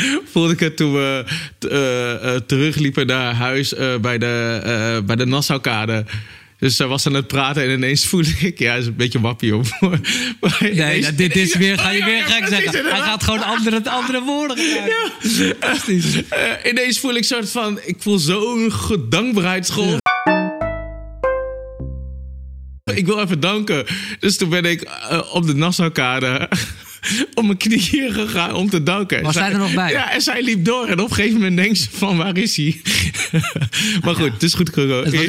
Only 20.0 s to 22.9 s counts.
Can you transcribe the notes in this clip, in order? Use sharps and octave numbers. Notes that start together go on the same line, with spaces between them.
F#5 C#6 D6
F#3 D#4 A5
G#1 E5
C5
C2